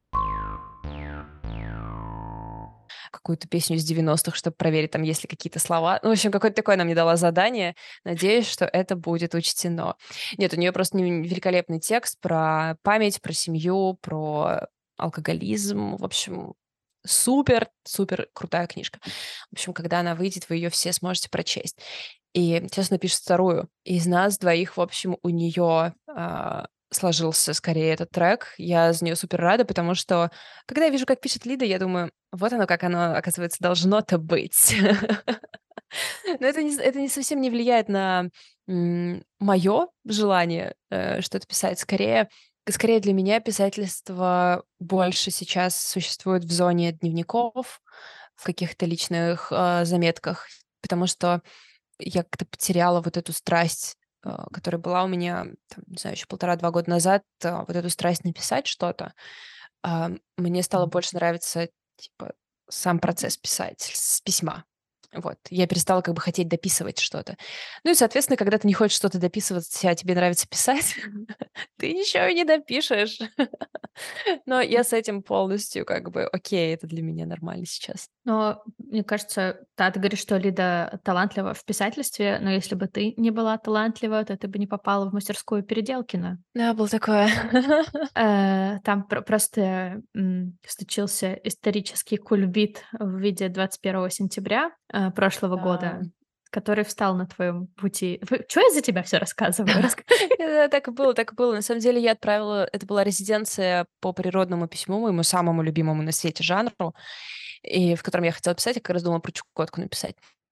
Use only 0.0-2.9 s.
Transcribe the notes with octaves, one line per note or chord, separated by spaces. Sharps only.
G#1 C6 C#6
D2
A1